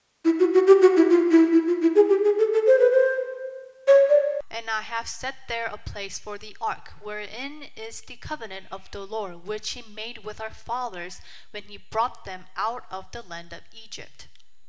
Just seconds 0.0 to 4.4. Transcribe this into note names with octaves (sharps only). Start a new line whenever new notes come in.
E4
F#4
F#4
G4
F#4
E4
F4
E4
E4
F4
E4
G#4
G4
G#4
A4
A4
C5
B4
C5
C#5
D5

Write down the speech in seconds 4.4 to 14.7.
And I have set there a place for the ark, wherein is the covenant of the Lord, which he made with our fathers when he brought them out of the land of Egypt.